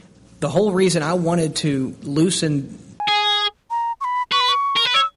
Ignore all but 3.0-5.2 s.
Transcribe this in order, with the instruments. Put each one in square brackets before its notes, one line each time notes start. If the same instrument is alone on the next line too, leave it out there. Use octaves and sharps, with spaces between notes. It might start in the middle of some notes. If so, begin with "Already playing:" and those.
Already playing: [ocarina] G#5
[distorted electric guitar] G#4
[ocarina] A#5
C#6
B5
[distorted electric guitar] B4 [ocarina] C#6
[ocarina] B5
C#6
[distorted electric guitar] A#4
B4
[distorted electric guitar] C#5 [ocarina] E6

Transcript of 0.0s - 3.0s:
the whole reason I wanted to loosen